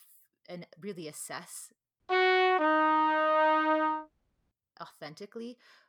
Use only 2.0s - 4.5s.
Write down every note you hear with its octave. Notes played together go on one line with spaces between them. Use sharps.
F#4
D#4